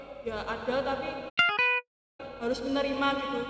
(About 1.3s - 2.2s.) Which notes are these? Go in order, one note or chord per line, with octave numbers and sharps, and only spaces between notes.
F5
G#4
B4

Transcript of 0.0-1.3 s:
ya ada tapi